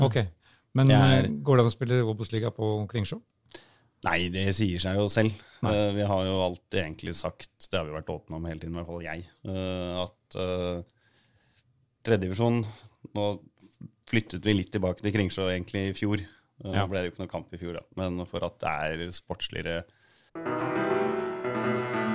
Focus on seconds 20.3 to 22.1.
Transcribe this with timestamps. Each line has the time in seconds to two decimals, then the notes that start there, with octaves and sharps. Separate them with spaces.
20.35 E3
20.46 B2 D#3
20.61 C3 E3
20.75 E3 G3
20.90 F#3 A3
21.44 B2
21.55 A2
21.64 B2
21.93 A2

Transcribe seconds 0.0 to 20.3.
Ok. Men Det er- eh, går det an å spille Obos-liga på Kringsjå? Nei, det sier seg jo selv. Uh, vi har jo alltid egentlig sagt, det har vi vært åpne om hele tiden, i hvert fall jeg, uh, at uh, tredjedivisjon Nå flyttet vi litt tilbake til Kringsjå egentlig i fjor. Uh, ja. Ble det jo ikke noe kamp i fjor, da. men for at det er sportsligere